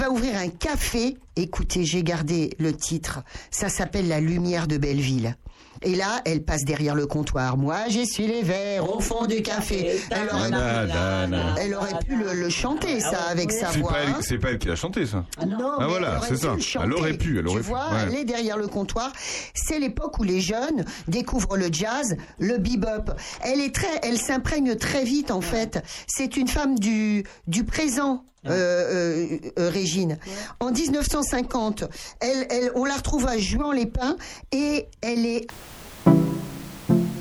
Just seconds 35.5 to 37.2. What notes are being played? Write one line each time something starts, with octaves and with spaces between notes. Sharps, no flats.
C#3 E3 G3 C#4 E4
C#3 F3 A3